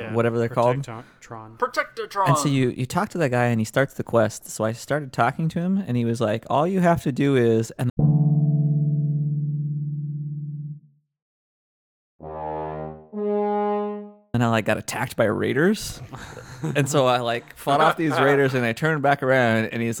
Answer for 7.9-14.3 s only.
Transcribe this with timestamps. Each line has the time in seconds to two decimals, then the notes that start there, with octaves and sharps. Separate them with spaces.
7.99 D3 E3 A3
12.21 D#2
13.14 G#3